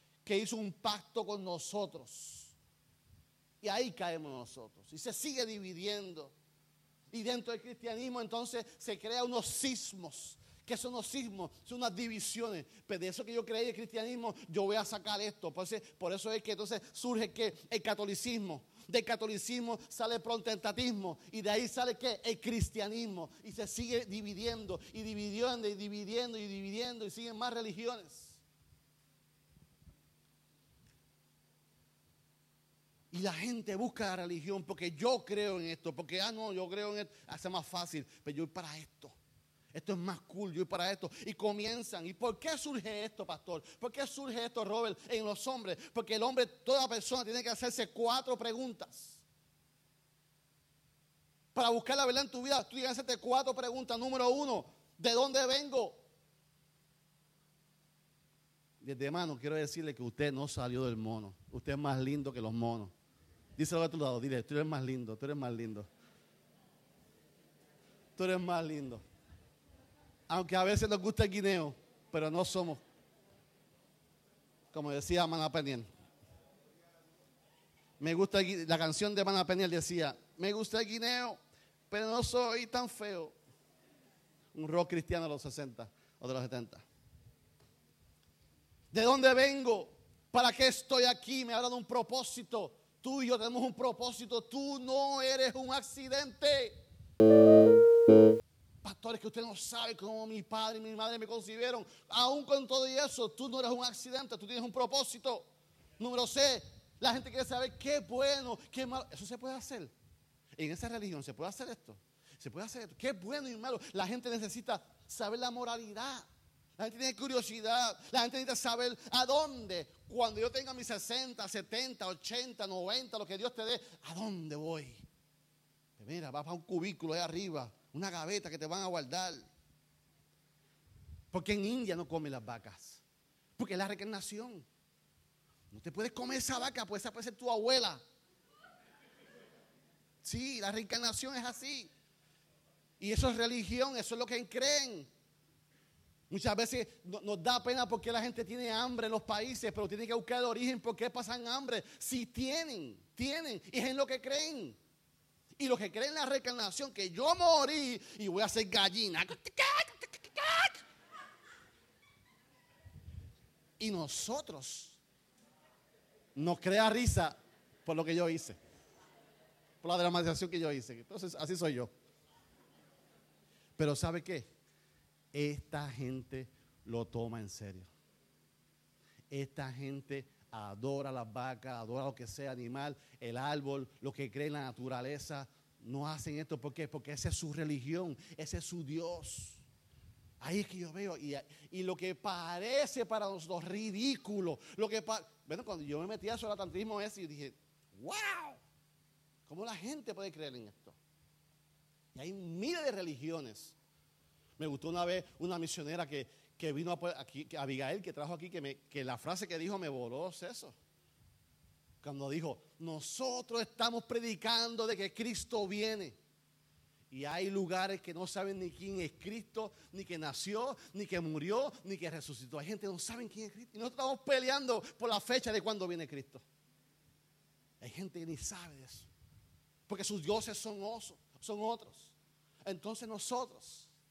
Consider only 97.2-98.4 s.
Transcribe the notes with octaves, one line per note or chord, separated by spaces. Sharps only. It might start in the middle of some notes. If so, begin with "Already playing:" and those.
Already playing: A2
D5
D#5
A#4
A2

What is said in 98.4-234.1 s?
Pastores, que usted no sabe cómo mi padre y mi madre me concibieron. Aún con todo eso, tú no eres un accidente. Tú tienes un propósito. Número C, la gente quiere saber qué bueno, qué malo. Eso se puede hacer. En esa religión se puede hacer esto. Se puede hacer esto. Qué bueno y malo. La gente necesita saber la moralidad. La gente tiene curiosidad. La gente necesita saber a dónde. Cuando yo tenga mis 60, 70, 80, 90, lo que Dios te dé, ¿a dónde voy? Mira, vas para un cubículo ahí arriba, una gaveta que te van a guardar. Porque en India no comen las vacas. Porque es la reencarnación. No te puedes comer esa vaca, pues esa puede ser tu abuela. Sí, la reencarnación es así. Y eso es religión, eso es lo que creen. Muchas veces nos da pena porque la gente tiene hambre en los países, pero tiene que buscar el origen por qué pasan hambre. Si tienen, tienen, y es en lo que creen. Y los que creen en la reencarnación, que yo morí y voy a ser gallina. Y nosotros nos crea risa por lo que yo hice. Por la dramatización que yo hice. Entonces, así soy yo. Pero ¿sabe qué? Esta gente lo toma en serio. Esta gente adora las vacas, adora lo que sea animal, el árbol, lo que cree en la naturaleza. No hacen esto ¿por qué? porque esa es su religión, ese es su Dios. Ahí es que yo veo, y, lo que parece para nosotros ridículo, lo que bueno, cuando yo me metí a solatantrismo ese, y dije, wow, ¿cómo la gente puede creer en esto? Y hay miles de religiones. Me gustó una vez una misionera que, que vino aquí, que Abigail, que trajo aquí, que, me, que la frase que dijo me voló eso. Cuando dijo, nosotros estamos predicando de que Cristo viene. Y hay lugares que no saben ni quién es Cristo, ni que nació, ni que murió, ni que resucitó. Hay gente que no saben quién es Cristo. Y nosotros estamos peleando por la fecha de cuando viene Cristo. Hay gente que ni sabe de eso. Porque sus dioses son, osos, son otros. Entonces nosotros,